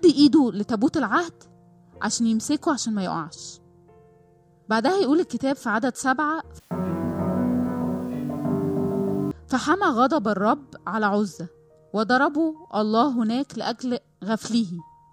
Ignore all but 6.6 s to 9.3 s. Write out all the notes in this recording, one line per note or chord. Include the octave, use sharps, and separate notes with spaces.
F#2
E3
G1
F#2
B3
B3
B3
F#2
B3
D3
D3
G2
G2
G2
G2
D3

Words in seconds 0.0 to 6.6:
إيده لتابوت العهد عشان يمسكه عشان ما يقعش. بعدها يقول الكتاب في عدد سبعة